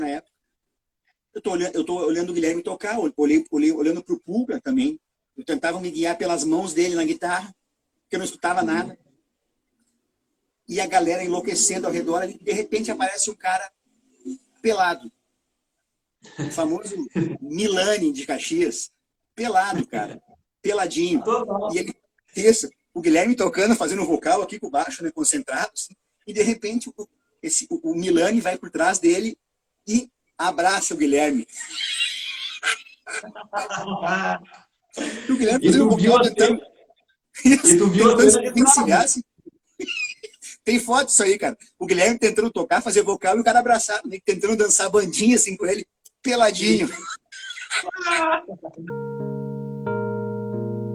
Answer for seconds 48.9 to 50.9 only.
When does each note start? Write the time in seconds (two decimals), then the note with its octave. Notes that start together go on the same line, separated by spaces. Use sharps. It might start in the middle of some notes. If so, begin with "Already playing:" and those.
Already playing: C#3 G#3 A#4
49.20 C#3 G#3
49.86 A#2 G#3 A#4
50.53 A#2 G#3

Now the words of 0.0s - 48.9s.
na época. eu tô olhando, eu tô olhando o Guilherme tocar, olhei, olhei, olhando pro Pulga também. Eu tentava me guiar pelas mãos dele na guitarra, porque eu não escutava nada. E a galera enlouquecendo ao redor, e de repente aparece um cara pelado. O famoso Milani de Caxias. Pelado, cara. Peladinho. E ele, isso, o Guilherme tocando, fazendo um vocal aqui com baixo, né, concentrado, assim, e de repente o, esse, o, o Milani vai por trás dele e abraça o Guilherme. o Guilherme fazendo um tentando... Isso, e tu viu tentando. Tem foto disso aí, cara. O Guilherme tentando tocar, fazer vocal e o cara abraçado, né? tentando dançar bandinha assim com ele, peladinho.